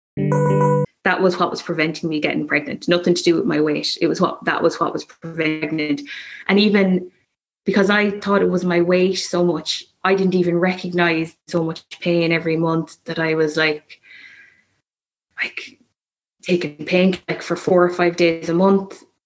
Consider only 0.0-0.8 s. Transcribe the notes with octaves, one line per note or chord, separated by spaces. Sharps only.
D3 G3
B4
D3 G3 B4
B4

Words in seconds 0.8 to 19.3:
that was what was preventing me getting pregnant. Nothing to do with my weight. It was what that was what was preventing. And even because I thought it was my weight so much, I didn't even recognize so much pain every month that I was like, like taking pain like for four or five days a month,